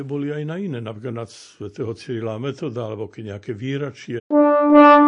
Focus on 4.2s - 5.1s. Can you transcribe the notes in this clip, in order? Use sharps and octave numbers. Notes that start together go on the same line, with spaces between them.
D4
D4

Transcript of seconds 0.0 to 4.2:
boli aj na iné, napríklad na svätého Cyrila metoda, alebo keď nejaké výračie